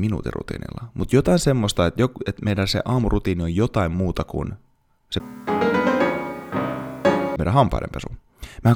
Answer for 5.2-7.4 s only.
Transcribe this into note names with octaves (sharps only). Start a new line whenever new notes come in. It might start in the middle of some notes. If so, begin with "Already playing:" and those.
Already playing: C#2 B2
F2 C#3 E3 G#3 G#4
A#3 A#4
B3 B4
C4 C5
D2 C#3 F3 C#4 C#5
C2 C3 D#3
D2 C#3 F3 C#4 C#5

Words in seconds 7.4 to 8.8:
meidän hampaidenpesu. Mehän